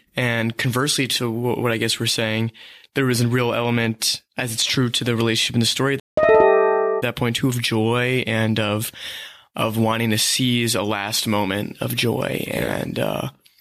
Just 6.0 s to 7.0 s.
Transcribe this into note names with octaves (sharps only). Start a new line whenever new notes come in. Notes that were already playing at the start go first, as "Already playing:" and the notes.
D#5
E5
A4
D#5
G4